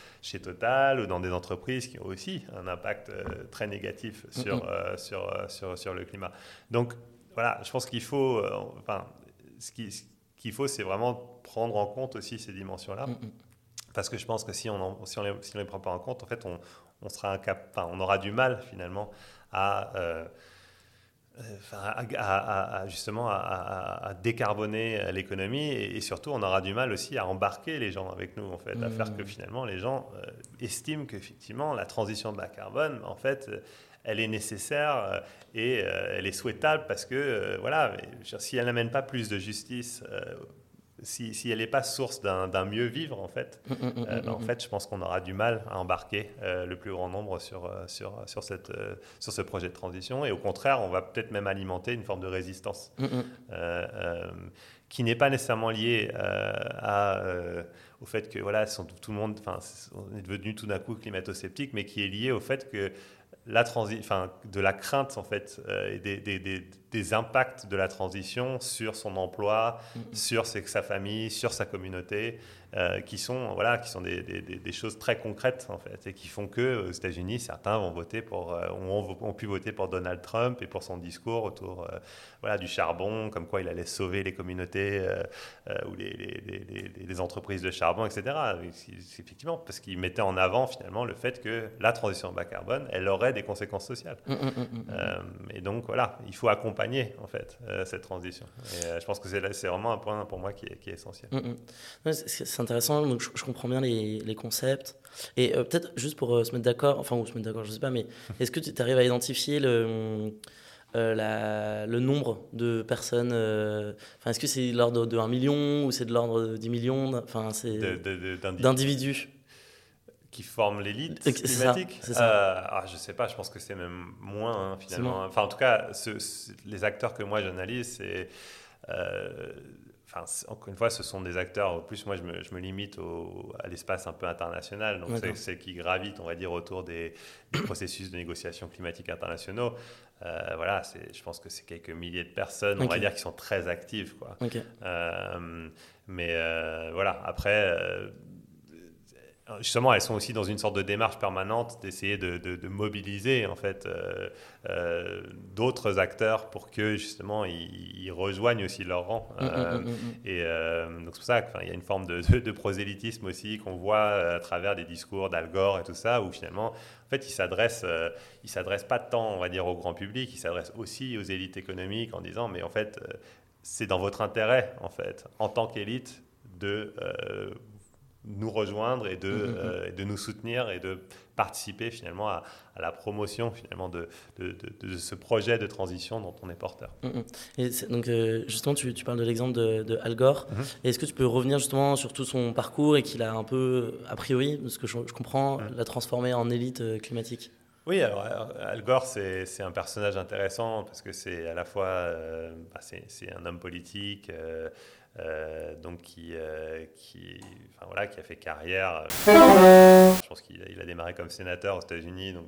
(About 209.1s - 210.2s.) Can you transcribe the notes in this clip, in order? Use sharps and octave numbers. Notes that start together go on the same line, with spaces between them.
G#3
E4
C4
G3
F#3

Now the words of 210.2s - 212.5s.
Je pense qu'il a, démarré comme sénateur aux États-Unis, donc